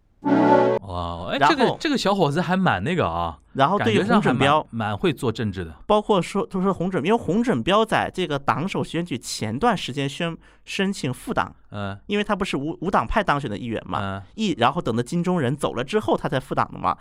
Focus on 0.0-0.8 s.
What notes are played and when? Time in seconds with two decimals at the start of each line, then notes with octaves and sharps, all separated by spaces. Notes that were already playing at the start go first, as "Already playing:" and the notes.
0.25 B2 F#3 A3 C#4 D4
0.32 D#4
0.41 D4